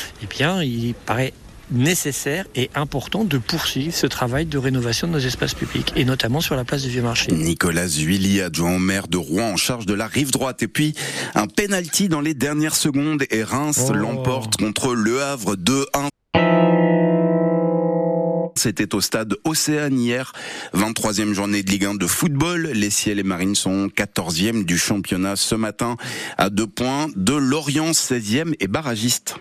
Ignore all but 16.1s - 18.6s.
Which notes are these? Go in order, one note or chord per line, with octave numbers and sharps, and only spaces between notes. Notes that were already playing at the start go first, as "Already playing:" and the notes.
E3 F3 D#4 E5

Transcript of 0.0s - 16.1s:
eh bien, il paraît nécessaire et important de poursuivre ce travail de rénovation de nos espaces publics, et notamment sur la place du Vieux-Marché. Nicolas Zuilly, adjoint au maire de Rouen en charge de la rive droite. Et puis, un penalty dans les dernières secondes et Reims Oh. l'emporte contre Le Havre 2-1.